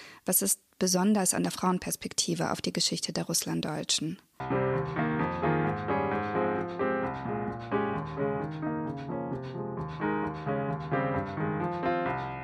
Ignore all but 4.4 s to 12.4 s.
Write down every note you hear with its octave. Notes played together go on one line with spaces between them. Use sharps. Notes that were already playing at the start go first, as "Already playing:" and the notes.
Already playing: C2
C3 G3 C4
D#2
D#3 A#3
F2
D#3 A#3 F4 G#4
G#2
G3 C#4 G#4 C#5
G#2
F3 G#3 C4
F3
G#3 C4 G4
C2
A#2 G#3
A#2
G#3 C#4 G4 C#5
D#2
C#3 G#3 C#4 G#4
D#3
A#3 D#4
C#3
F3 A#3 C#4
C3
F3 G#3
D#2
D#3 G#3 D#4 A#4
D#2
C#3 G#3 C#4
D#2
C#3 G3 C4 G4
G2
D#3 G#3
F3
C4 F4
C2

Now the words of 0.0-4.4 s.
Was ist besonders an der Frauenperspektive auf die Geschichte der Russlanddeutschen?